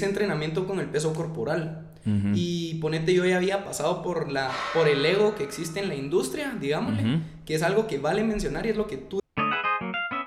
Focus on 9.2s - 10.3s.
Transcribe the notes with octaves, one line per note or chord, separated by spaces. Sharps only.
D3 A3 C#5 D#5
G#4 B4 E5 F#5
G#4 C5 D#5
F#3 A#3
F5
B3 C#4 E5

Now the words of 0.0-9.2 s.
entrenamiento con el peso corporal. Y ponete, yo ya había pasado por, la, por el ego que existe en la industria, digámosle, que es algo que vale mencionar y es lo que tú